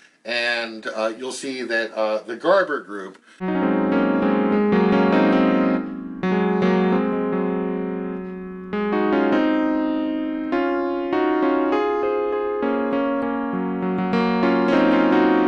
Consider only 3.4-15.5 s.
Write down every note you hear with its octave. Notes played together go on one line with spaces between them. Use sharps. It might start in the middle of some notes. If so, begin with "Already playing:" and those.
Already playing: F#3
D#4
C#4
G#3 C4
A#3 C#4
G#3 C4
G#3
F#3 A#3
A#3 C#4
C4 D#4
C4 D#4
F#3
G#3
F#3 A#3
G#3 C4
G#3
F#3
G#3
D#4 F#4
C#4 F4
C4 D#4
C#4 F4
D#4 F#4
C#4 F4
F4 G#4
G#4 C5
G#4 C5
A#3 C#4
A#3 C#4
A#3 C#4
F#3
F#3
F#3
F#3 A#3
C#4 F4
C#4
C4 D#4
C#4 F4
D#4 F#4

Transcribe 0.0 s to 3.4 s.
and uh, you'll see that uh, the Garber Group,